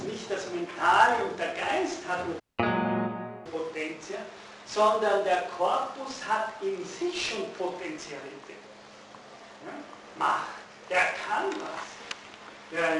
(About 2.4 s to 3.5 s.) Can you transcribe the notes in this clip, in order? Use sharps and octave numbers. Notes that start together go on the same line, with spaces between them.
A#2 F#3 G#3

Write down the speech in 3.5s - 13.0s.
Potenz, sondern der Korpus hat in sich schon Potenzialität. Ja? Macht, der kann was, der